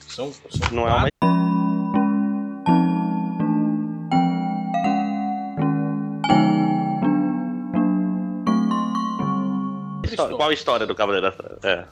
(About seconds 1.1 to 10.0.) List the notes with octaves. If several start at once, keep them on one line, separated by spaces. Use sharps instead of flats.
F3 G#3 C#4 B5
G#3 C#4
F3 G#3 C4 D#4 A5
E3 A3 D4
F3 G#3 C4 G5
F5
G#3 C#4 F#5
D#3 G#3 C#4
G#5
D3 F3 G#3 B3 D#4 G5
F#3 B3 D4
F#3 A#3 D4
F#3 A3 C4 C#6
C6
C#6
D3 G3 C4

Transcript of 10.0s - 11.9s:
história. Qual a história do Cavaleiro das Trevas? É.